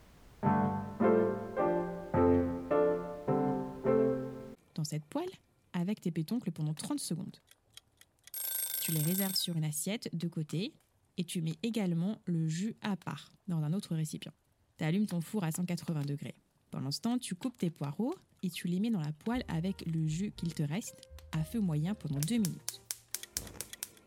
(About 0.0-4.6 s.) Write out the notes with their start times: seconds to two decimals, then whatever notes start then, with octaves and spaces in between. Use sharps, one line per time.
0.43 G2 D3 A3
1.00 A2 G3 F4 A4 C5
1.57 F3 D4 G4 C5
2.14 F2 F3 C4 A4
2.70 F3 D4 F4 A4
3.28 D3 G3 C4
3.84 C3 A3 C4 A4 C5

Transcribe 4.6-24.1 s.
dans cette poêle avec tes pétoncles pendant 30 secondes. Tu les réserves sur une assiette de côté et tu mets également le jus à part dans un autre récipient. Tu allumes ton four à 180 degrés. Pendant ce temps, tu coupes tes poireaux et tu les mets dans la poêle avec le jus qu'il te reste à feu moyen pendant 2 minutes.